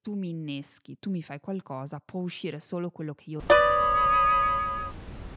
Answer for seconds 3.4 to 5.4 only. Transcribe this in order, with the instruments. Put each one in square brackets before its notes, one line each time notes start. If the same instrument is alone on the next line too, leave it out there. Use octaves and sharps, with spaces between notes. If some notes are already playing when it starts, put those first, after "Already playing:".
[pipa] B4 D5 [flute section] C#5 B5 D#6